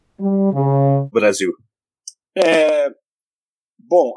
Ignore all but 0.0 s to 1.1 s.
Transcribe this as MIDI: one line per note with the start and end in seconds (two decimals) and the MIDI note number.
0.20 0.51 55
0.53 1.00 49